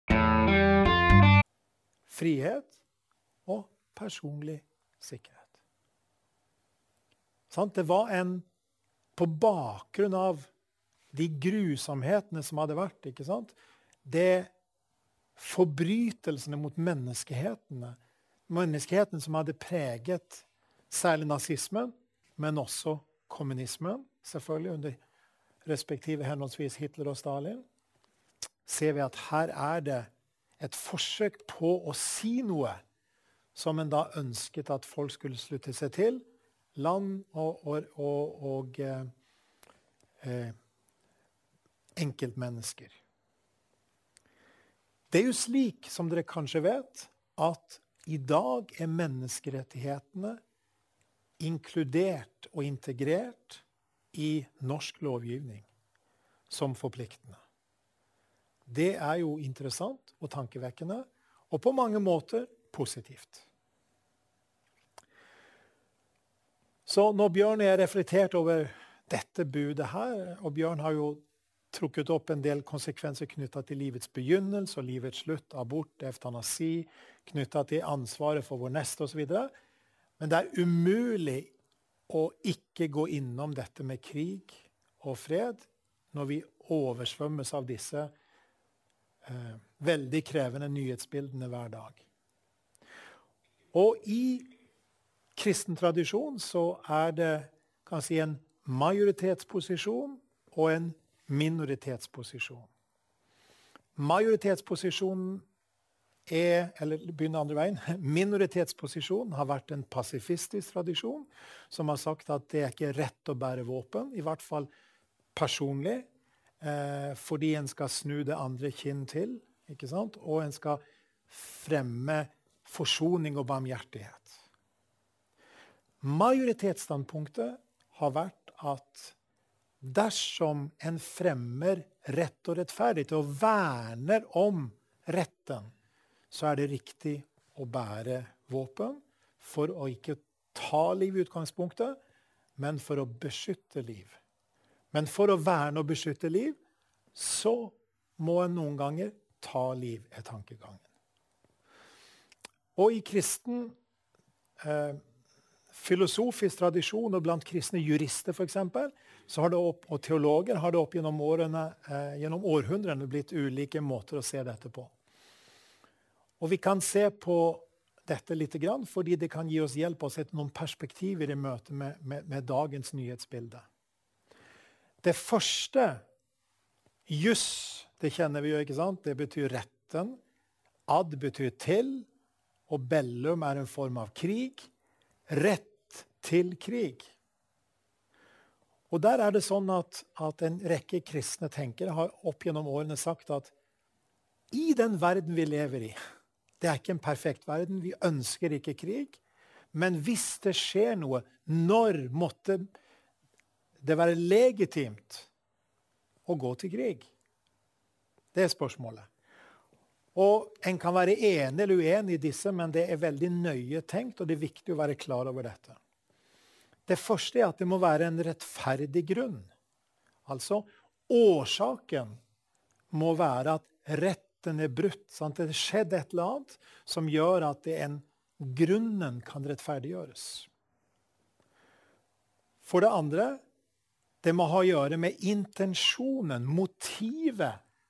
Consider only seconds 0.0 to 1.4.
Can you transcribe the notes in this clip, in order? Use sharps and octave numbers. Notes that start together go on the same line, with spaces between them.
E2 A2
G3
F2 F4
G2
D4